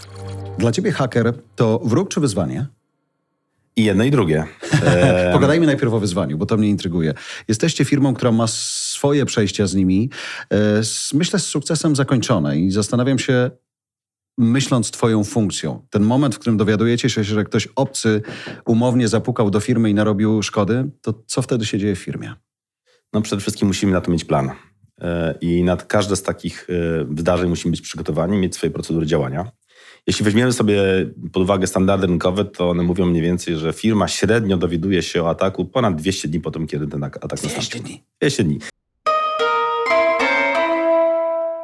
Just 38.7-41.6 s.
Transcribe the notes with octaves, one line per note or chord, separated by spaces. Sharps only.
D#5
A#4
E4 C6
C#4 C5 A5 A#5
E4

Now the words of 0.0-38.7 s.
Dla ciebie haker to wróg czy wyzwanie? I jedno i drugie. Pogadajmy najpierw o wyzwaniu, bo to mnie intryguje. Jesteście firmą, która ma swoje przejścia z nimi, z, myślę z sukcesem zakończone i zastanawiam się, myśląc twoją funkcją, ten moment, w którym dowiadujecie się, że ktoś obcy umownie zapukał do firmy i narobił szkody, to co wtedy się dzieje w firmie? No przede wszystkim musimy na to mieć plan. E, I na każde z takich e, wydarzeń musimy być przygotowani, mieć swoje procedury działania. Jeśli weźmiemy sobie pod uwagę standardy rynkowe, to one mówią mniej więcej, że firma średnio dowiaduje się o ataku ponad 200 dni po tym, kiedy ten atak 200 nastąpi. Dni. 200 dni.